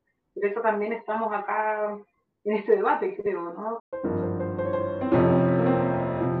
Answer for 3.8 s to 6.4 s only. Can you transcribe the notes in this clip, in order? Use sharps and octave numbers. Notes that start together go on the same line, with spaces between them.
C5
G#1 G2 F3 A#4
C5
C5
C5
C#5
C5
C4
F1 F2 C3 F3 C#4
A#3
C4
C3 F3